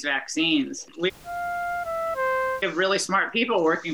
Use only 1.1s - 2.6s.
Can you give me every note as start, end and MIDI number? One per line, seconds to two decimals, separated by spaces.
1.27 1.82 77
1.85 2.15 76
2.16 2.57 72